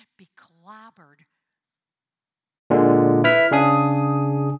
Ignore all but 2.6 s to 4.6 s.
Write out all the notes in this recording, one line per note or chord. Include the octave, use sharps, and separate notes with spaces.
A#2 D3 G#3
E4 B4 F6 B6
C#3 D4 G#4 D#6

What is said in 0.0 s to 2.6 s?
be clobbered